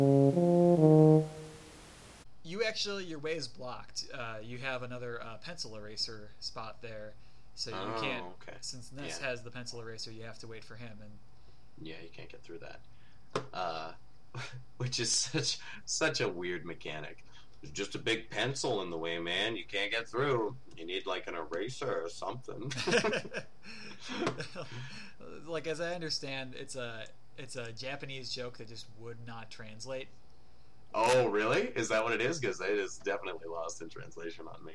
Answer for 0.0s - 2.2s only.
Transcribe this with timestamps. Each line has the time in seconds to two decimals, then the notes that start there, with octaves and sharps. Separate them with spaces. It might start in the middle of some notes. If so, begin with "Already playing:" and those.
Already playing: C#3
0.33 F3
0.77 D#3